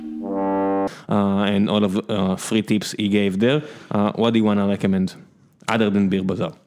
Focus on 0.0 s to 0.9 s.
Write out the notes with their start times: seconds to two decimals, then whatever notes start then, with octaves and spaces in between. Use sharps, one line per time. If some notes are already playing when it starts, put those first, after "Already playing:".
Already playing: A#3 D#4
0.22 G2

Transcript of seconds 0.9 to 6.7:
uh, and all of uh, free tips he gave there. Uh, what do you want to recommend other than Beer Bazaar?